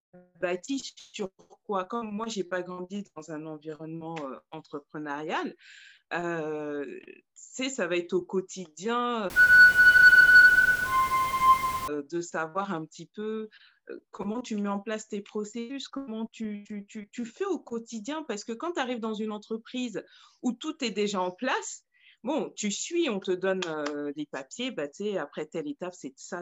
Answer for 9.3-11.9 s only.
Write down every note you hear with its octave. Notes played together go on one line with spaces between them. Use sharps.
F#6
C6